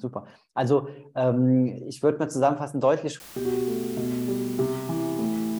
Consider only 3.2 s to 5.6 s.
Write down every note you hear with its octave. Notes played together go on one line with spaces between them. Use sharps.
B2 G4
F#4
G4
A3
B2
G3
C3
E3
A2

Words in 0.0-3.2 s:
super. Also ähm, ich würde mal zusammenfassen, deutlich